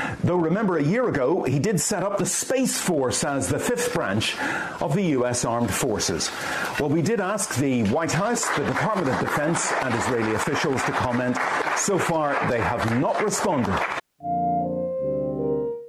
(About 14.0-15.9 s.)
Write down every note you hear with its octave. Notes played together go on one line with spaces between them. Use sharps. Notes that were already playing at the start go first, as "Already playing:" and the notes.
F2 D3 A#3 D4 F5
C5
D2 C3 G3 C4
A#4